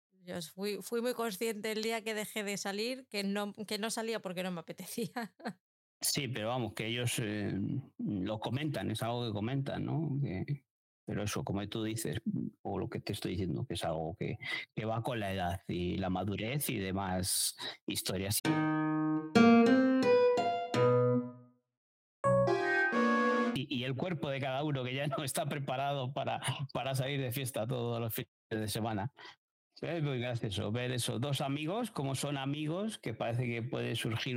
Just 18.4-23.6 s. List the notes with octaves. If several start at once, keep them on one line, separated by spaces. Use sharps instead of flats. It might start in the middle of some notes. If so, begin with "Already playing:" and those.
D#3
A#3
C4
B4
F5
B2
B1 C#5
F4 G4 G#5
D#4
A#3 B3 D4 C#5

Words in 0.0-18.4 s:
Yo fui, fui muy consciente el día que dejé de salir que no, que no salía porque no me apetecía. Sí, pero vamos, que ellos eh, lo comentan, es algo que comentan, ¿no? Pero eso, como tú dices, o lo que te estoy diciendo, que es algo que, que va con la edad y la madurez y demás historias.